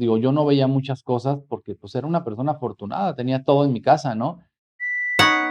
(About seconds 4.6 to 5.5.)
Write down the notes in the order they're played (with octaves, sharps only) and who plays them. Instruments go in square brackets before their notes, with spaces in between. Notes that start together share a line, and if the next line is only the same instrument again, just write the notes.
[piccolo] B6
[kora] B3 D#4 C#5 [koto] F#5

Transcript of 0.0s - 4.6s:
Digo, yo no veía muchas cosas porque pues era una persona afortunada, tenía todo en mi casa, ¿no?